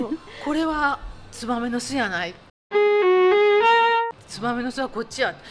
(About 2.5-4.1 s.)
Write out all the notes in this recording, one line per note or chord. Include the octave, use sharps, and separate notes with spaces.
G#4
F#4
G#4
A#4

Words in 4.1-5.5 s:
ツバメの巣はこっちや。